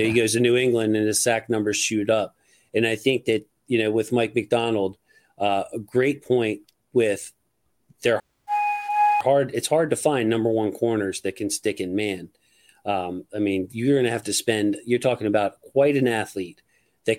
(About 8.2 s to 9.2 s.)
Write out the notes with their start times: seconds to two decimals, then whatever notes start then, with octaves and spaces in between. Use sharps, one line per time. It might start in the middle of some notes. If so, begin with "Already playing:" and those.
8.49 G#5
8.92 G#5